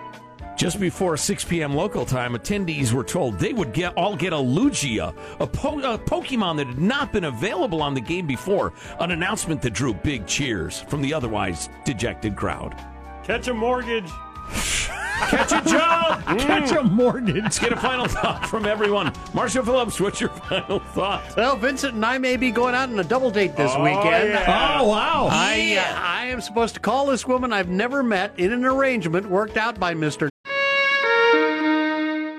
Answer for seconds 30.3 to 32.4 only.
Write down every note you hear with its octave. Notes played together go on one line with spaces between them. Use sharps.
C#5
A#4
D#4
D#4